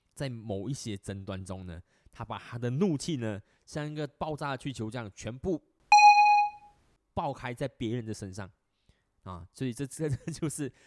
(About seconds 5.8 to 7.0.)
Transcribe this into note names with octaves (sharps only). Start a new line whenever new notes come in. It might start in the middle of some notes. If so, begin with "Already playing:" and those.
G#5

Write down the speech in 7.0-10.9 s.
爆开在别人的身上。啊，所以这这 这就是